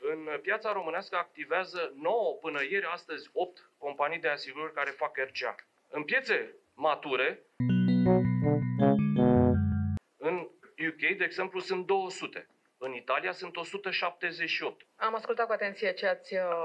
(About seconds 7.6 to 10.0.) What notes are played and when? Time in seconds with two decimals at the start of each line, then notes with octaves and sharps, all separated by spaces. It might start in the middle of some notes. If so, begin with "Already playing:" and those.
Already playing: B2 B3
7.69 F#3
7.88 B3
8.06 B2 F#3
8.25 B2
8.43 B2 D3
8.62 B2
8.79 C#3 G#3
8.99 D3
9.16 B2 G#3
9.36 F#2
9.54 F#2
9.72 F#2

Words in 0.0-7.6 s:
În piața românească activează 9 până ieri, astăzi 8 companii de asigurări care fac RCA. În piețe mature,